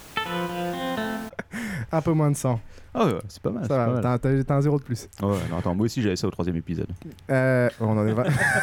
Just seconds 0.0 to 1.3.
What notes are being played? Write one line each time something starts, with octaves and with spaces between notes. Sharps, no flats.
A4
F3 B4
F3
C4
A3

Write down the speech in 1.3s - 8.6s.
Un peu moins de 100. Ah ouais, c'est pas mal. Ça pas va, mal. t'as- t'as t'as un zéro de plus. Ouais, non, attends, moi aussi j'avais ça au troisième épisode. Euh, on en est, vingt-